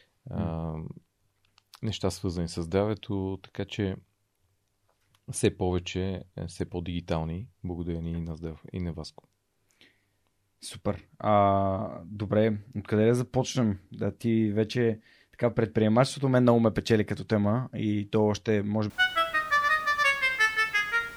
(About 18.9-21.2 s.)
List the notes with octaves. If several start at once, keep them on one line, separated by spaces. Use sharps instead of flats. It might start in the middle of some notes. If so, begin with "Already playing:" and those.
F#5
E5
D#5
D5
D5
D#5
D5
D5
C#5
C5
A4
A4
G#4
A#4